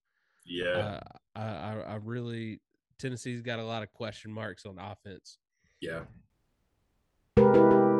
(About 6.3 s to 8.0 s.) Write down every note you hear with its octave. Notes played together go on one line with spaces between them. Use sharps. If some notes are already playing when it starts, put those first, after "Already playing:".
C3 G#3 G4 A#4 B4
E4 G4 B4
G4